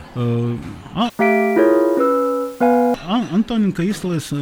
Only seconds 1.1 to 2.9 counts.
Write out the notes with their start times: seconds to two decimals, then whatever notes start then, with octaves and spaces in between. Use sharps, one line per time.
1.19 A3 G4 F5 B6 D7
1.56 E4 F4 G#4 A#4 C#5
1.97 C#4 B4 E6
2.60 B3 B4 F5 G#5